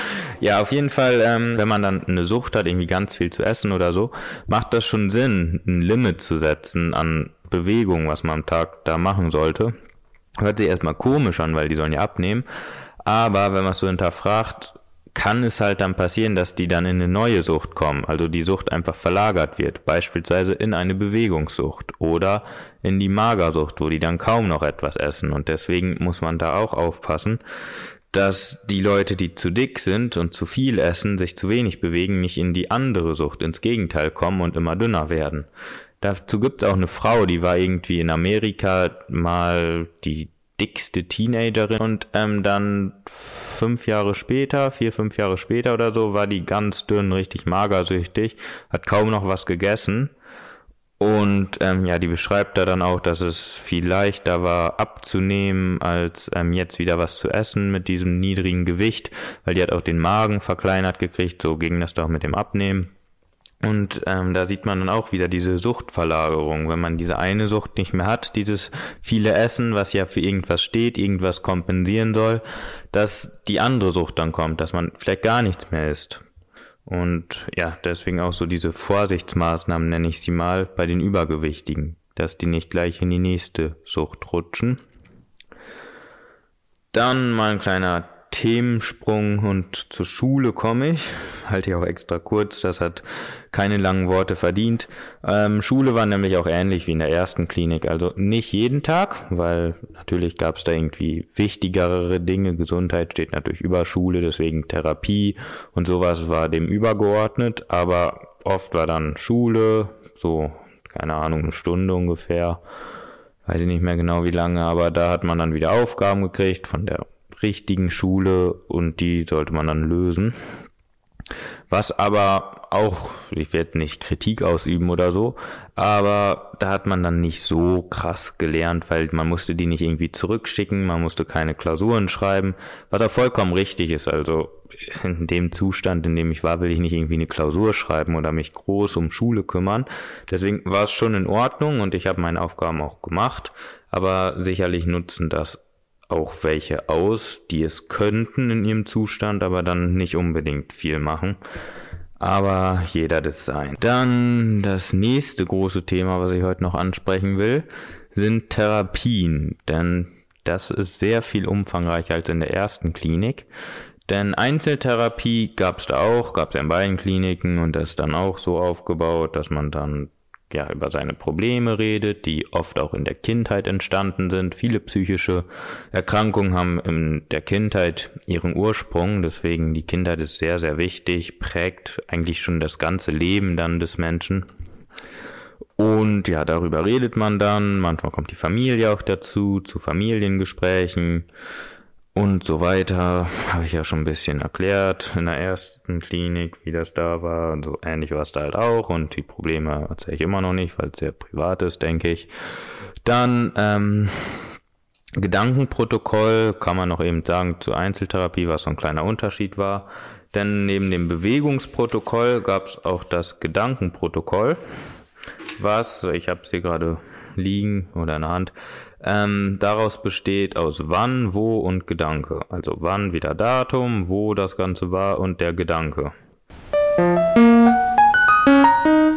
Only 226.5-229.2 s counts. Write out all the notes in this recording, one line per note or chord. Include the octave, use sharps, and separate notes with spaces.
D5
F3
E5
A#3
F#5
G#5
F#6
D#6
C#4
A#5
D#4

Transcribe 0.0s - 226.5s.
ja, auf jeden Fall, ähm, wenn man dann eine Sucht hat, irgendwie ganz viel zu essen oder so, macht das schon Sinn, ein Limit zu setzen an Bewegung, was man am Tag da machen sollte. Hört sich erstmal komisch an, weil die sollen ja abnehmen. Aber wenn man es so hinterfragt, kann es halt dann passieren, dass die dann in eine neue Sucht kommen, also die Sucht einfach verlagert wird, beispielsweise in eine Bewegungssucht oder in die Magersucht, wo die dann kaum noch etwas essen und deswegen muss man da auch aufpassen. dass die Leute, die zu dick sind und zu viel essen, sich zu wenig bewegen, nicht in die andere Sucht, ins Gegenteil kommen und immer dünner werden. Dazu gibt es auch eine Frau, die war irgendwie in Amerika mal die dickste Teenagerin und ähm, dann fünf Jahre später, vier, fünf Jahre später oder so, war die ganz dünn, richtig magersüchtig, hat kaum noch was gegessen. Und ähm, ja, die beschreibt da dann auch, dass es viel leichter war abzunehmen, als ähm, jetzt wieder was zu essen mit diesem niedrigen Gewicht, weil die hat auch den Magen verkleinert gekriegt, so ging das doch mit dem Abnehmen. Und ähm, da sieht man dann auch wieder diese Suchtverlagerung, wenn man diese eine Sucht nicht mehr hat, dieses viele Essen, was ja für irgendwas steht, irgendwas kompensieren soll, dass die andere Sucht dann kommt, dass man vielleicht gar nichts mehr isst. Und ja, deswegen auch so diese Vorsichtsmaßnahmen nenne ich sie mal bei den Übergewichtigen, dass die nicht gleich in die nächste Sucht rutschen. Dann mal ein kleiner Themensprung und zur Schule komme ich. Halte ich auch extra kurz, das hat keine langen Worte verdient. Ähm, Schule war nämlich auch ähnlich wie in der ersten Klinik, also nicht jeden Tag, weil natürlich gab es da irgendwie wichtigere Dinge. Gesundheit steht natürlich über Schule, deswegen Therapie und sowas war dem übergeordnet, aber oft war dann Schule, so, keine Ahnung, eine Stunde ungefähr weiß ich nicht mehr genau wie lange, aber da hat man dann wieder Aufgaben gekriegt von der richtigen Schule und die sollte man dann lösen. Was aber auch, ich werde nicht Kritik ausüben oder so, aber da hat man dann nicht so krass gelernt, weil man musste die nicht irgendwie zurückschicken, man musste keine Klausuren schreiben, was auch vollkommen richtig ist. Also in dem Zustand, in dem ich war, will ich nicht irgendwie eine Klausur schreiben oder mich groß um Schule kümmern. Deswegen war es schon in Ordnung und ich habe meine Aufgaben auch gemacht, aber sicherlich nutzen das auch welche aus, die es könnten in ihrem Zustand, aber dann nicht unbedingt viel machen. Aber jeder das sein. Dann das nächste große Thema, was ich heute noch ansprechen will, sind Therapien. Denn das ist sehr viel umfangreicher als in der ersten Klinik. Denn Einzeltherapie gab es da auch, gab es in beiden Kliniken und das ist dann auch so aufgebaut, dass man dann ja, über seine Probleme redet, die oft auch in der Kindheit entstanden sind. Viele psychische Erkrankungen haben in der Kindheit ihren Ursprung, deswegen die Kindheit ist sehr, sehr wichtig, prägt eigentlich schon das ganze Leben dann des Menschen. Und ja, darüber redet man dann. Manchmal kommt die Familie auch dazu, zu Familiengesprächen und so weiter. Habe ich ja schon ein bisschen erklärt in der ersten Klinik, wie das da war. Und so ähnlich war es da halt auch. Und die Probleme erzähle ich immer noch nicht, weil es sehr privat ist, denke ich. Dann ähm, Gedankenprotokoll kann man noch eben sagen zu Einzeltherapie, was so ein kleiner Unterschied war. Denn neben dem Bewegungsprotokoll gab es auch das Gedankenprotokoll, was, ich habe es hier gerade liegen oder in der Hand, ähm, daraus besteht aus wann, wo und Gedanke. Also wann wieder Datum, wo das Ganze war und der Gedanke.